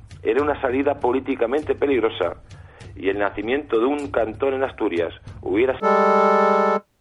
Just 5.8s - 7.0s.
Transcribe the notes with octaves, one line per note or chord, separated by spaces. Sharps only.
G3 G#3 A4